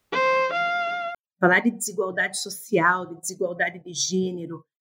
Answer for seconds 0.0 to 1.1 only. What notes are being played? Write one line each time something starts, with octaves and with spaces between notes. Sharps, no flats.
C5
F5